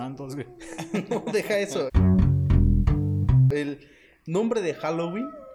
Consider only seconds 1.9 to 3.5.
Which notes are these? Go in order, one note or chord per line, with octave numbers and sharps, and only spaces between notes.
F#2 F#3
F#2 C#3
E1 G3
G2 D3
C3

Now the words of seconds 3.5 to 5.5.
El nombre de Halloween